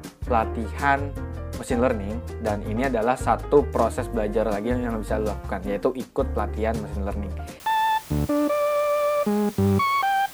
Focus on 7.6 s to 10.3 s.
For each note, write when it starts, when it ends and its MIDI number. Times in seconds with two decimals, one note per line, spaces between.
7.66 7.97 81
8.10 8.25 38
8.29 8.47 62
8.49 9.23 74
9.26 9.49 56
9.58 9.78 43
9.79 10.01 85
10.03 10.25 79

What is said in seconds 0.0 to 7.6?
pelatihan machine learning dan ini adalah satu proses belajar lagi yang bisa lo lakukan yaitu ikut pelatihan machine learning.